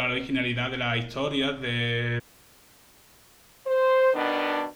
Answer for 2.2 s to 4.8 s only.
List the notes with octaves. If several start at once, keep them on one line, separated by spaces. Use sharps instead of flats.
C5
B2 D#3 B3 D4